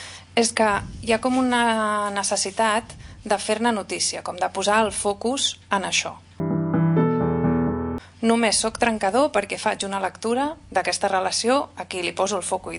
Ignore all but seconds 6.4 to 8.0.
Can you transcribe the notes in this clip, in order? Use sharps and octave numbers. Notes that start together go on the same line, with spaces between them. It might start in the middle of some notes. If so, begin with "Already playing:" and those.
Already playing: G2 E3
E3
E3
B2 A4
E2
E2
E2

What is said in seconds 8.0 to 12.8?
Només sóc trencador perquè faig una lectura d'aquesta relació, aquí li poso el foco i